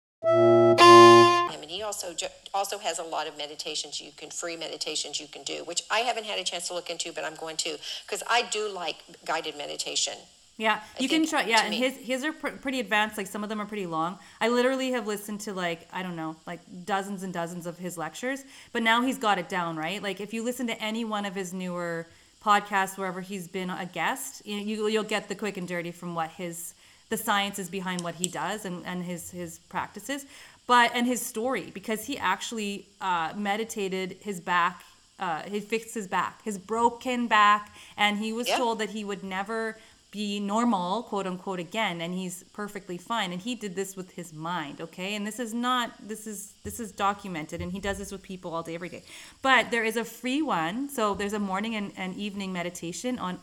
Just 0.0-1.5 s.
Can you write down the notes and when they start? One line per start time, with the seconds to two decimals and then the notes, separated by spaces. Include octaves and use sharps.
0.25 A#2 E5
0.77 A#2 F4